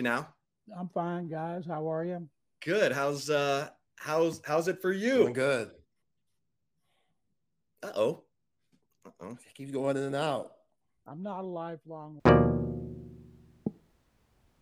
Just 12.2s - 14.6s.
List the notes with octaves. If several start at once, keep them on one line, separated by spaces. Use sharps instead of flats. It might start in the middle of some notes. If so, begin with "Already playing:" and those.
D#2 B2 F3 A#3 D5